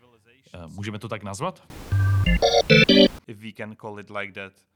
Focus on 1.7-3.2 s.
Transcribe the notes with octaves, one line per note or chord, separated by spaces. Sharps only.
G2
G#1 F3
A#4 C#5 D5 F5 F#5
D3 E3 A3 A4 B4 C5
G3 B3 D4 G4 C#5 D5